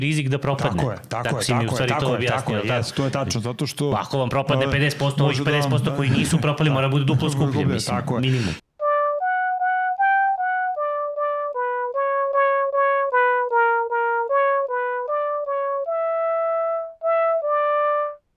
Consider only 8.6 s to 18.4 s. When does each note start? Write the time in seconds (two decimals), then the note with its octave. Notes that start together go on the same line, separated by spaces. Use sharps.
8.81 D5
9.20 F#5
9.60 F#5
9.98 G5
10.38 F#5
10.76 D5
11.16 D5
11.54 B4
11.94 C#5
12.33 C#5
12.72 C#5
13.12 B4
13.51 A#4
13.90 A#4
14.29 C#5
14.68 B4
15.08 D5
15.46 C#5
15.86 E5
17.03 E5
17.42 D5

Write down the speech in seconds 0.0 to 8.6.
rizik da propadne. Tako je, tako, tako je, tako, je, tako, je, tako je, yes, to je tačno, zato što... Pa ako vam propadne 50%, ovih 50% da, koji nisu propali mora bude duplo skuplje, mislim, tako je. minimum.